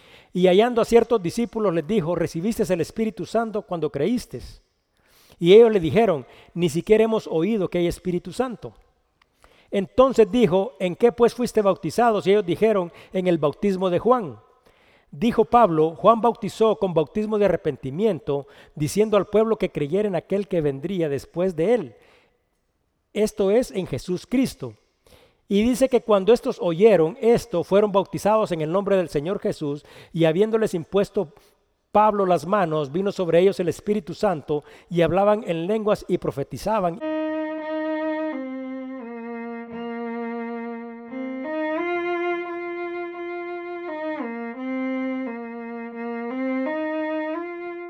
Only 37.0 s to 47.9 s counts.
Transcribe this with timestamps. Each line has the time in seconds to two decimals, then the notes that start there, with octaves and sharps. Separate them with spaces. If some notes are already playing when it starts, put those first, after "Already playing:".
Already playing: D#4
37.61 D#4
38.32 C4
39.02 A#3
39.71 A#3
41.10 C4
41.45 D#4
41.79 F4
42.49 F4
43.18 F4
43.88 D#4
44.22 A#3
44.58 C4
45.27 A#3
45.96 A#3
46.30 C4
46.66 D#4
47.36 F4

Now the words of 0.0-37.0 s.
Y hallando a ciertos discípulos les dijo, recibiste el Espíritu Santo cuando creíste. Y ellos le dijeron, ni siquiera hemos oído que hay Espíritu Santo. Entonces dijo, ¿en qué pues fuiste bautizados? Y ellos dijeron, en el bautismo de Juan. Dijo Pablo, Juan bautizó con bautismo de arrepentimiento, diciendo al pueblo que creyera en aquel que vendría después de él. Esto es en Jesús Cristo. Y dice que cuando estos oyeron esto, fueron bautizados en el nombre del Señor Jesús y habiéndoles impuesto Pablo las manos, vino sobre ellos el Espíritu Santo y hablaban en lenguas y profetizaban